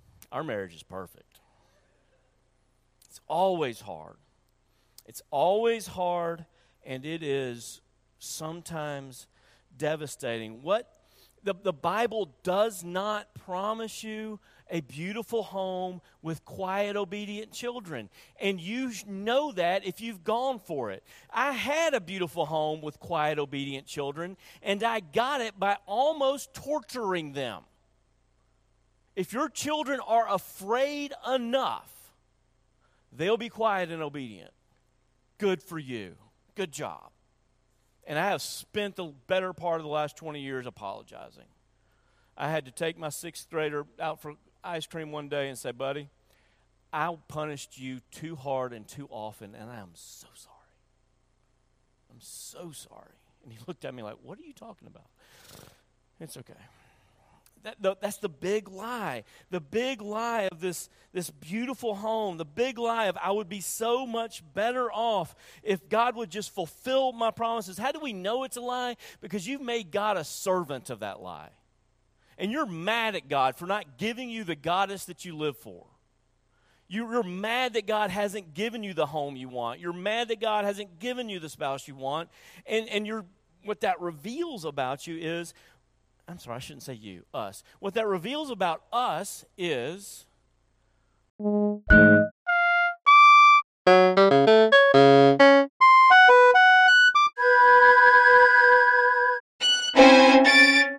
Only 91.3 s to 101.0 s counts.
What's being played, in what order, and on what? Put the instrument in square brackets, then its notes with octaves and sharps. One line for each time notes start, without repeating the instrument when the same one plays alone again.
[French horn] G#3
[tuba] G#2 [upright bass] E3 A3 [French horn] D#5 [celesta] F#6
[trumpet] F5
D6
[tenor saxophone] F#3
G3
C#3
A3
C#5
C#3
C#4
[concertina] C6
F#5
B4
F#5
F#6
D6
[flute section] B4 B5 G6 G#6
[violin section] F#6
C4 C#4 E4 C5 G#5
C#4 A6 D7